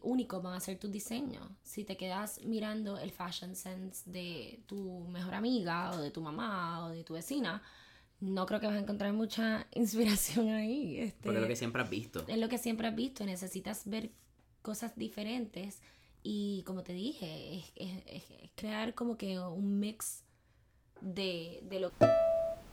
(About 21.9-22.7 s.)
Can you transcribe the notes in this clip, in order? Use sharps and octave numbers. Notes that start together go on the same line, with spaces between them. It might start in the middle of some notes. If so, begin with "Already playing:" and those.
D5 E5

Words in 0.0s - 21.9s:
únicos van a ser tus diseños. Si te quedas mirando el fashion sense de tu mejor amiga o de tu mamá o de tu vecina, no creo que vas a encontrar mucha inspiración ahí. Este, Porque es lo que siempre has visto. Es lo que siempre has visto, necesitas ver cosas diferentes y como te dije, es crear como que un mix de, de, lo